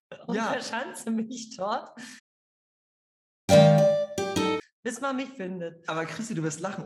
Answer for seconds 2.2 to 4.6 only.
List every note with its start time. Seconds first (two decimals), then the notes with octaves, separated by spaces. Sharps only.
3.49 D#3 G#3 D5 F5 G5
3.78 D5
4.18 G4
4.36 D#4 A4